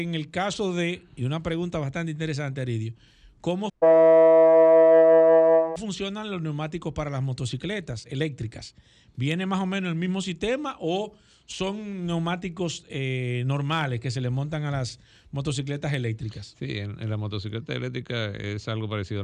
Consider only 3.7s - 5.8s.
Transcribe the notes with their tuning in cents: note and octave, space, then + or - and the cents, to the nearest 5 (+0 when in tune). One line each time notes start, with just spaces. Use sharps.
E3 -25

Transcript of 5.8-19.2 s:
funcionan los neumáticos para las motocicletas eléctricas? ¿Viene más o menos el mismo sistema o son neumáticos eh, normales que se le montan a las motocicletas eléctricas? Sí, en, en la motocicleta eléctrica es algo parecido,